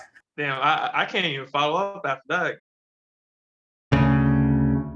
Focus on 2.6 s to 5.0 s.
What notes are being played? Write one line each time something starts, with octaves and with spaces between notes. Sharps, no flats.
D2 C#3